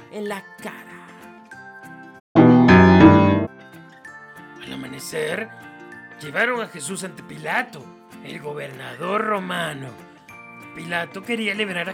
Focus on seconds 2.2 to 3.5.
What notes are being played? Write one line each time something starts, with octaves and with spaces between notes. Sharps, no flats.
B2 E3 B3 D#4 G4
F#2
G2 D#3 A3 E4